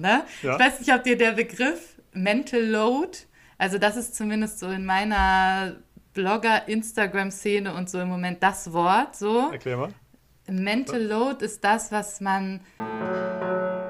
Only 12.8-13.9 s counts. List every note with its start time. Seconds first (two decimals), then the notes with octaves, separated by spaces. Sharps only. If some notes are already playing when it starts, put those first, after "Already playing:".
Already playing: A2
13.01 F#3
13.41 F#3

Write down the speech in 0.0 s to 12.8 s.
Ne? Ja. Ich weiß nicht, ob dir der Begriff Mental Load, also das ist zumindest so in meiner Blogger, Instagram-Szene und so im Moment das Wort. So. Erklär mal. Mental Load ist das, was man